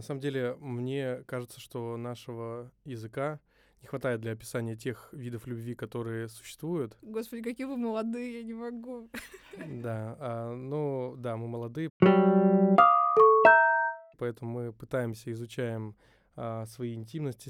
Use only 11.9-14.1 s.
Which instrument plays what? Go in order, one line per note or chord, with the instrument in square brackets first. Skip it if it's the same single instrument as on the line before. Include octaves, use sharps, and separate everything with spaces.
[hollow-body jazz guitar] F#3 G3
[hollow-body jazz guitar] F5 [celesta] D6 D#6
[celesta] A4 C#6
[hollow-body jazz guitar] E5 [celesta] A#5 G6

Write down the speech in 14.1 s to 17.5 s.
поэтому мы пытаемся, изучаем а, свои интимности,